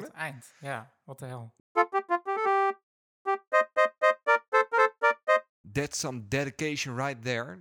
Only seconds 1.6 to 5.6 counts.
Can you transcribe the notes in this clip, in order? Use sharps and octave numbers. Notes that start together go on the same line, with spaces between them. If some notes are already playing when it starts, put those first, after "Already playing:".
F4 A4
G4
F4
G4
A4
G4
G4
C5 D#5
C5 D#5
C5 D#5
A#4 D5
A4 C5
A#4
A4 C5
A#4 D5
C5 D#5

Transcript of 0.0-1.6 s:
Tot eind. Ja, wat de hel.